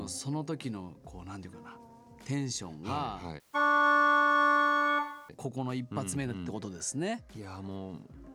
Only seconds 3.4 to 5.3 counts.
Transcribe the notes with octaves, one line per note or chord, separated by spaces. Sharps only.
D4 C#6